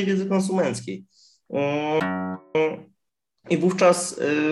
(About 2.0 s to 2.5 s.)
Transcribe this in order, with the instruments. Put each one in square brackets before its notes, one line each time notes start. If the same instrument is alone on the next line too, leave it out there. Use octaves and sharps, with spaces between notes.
[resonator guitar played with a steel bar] F#2